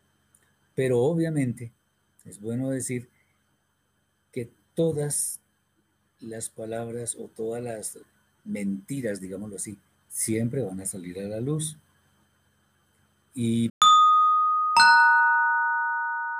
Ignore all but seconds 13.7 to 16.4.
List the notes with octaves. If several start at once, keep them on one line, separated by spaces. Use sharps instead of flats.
D#6
A#5 F#6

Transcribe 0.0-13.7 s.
Pero obviamente es bueno decir que todas las palabras o todas las mentiras, digámoslo así, siempre van a salir a la luz. Y